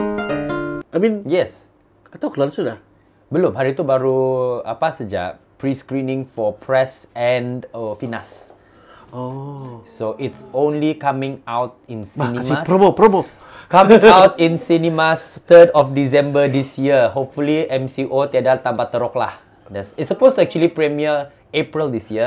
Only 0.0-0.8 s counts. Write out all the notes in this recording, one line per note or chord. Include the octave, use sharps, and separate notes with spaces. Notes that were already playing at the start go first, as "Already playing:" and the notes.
Already playing: G#3 D#4
F5
D3 D#5
F4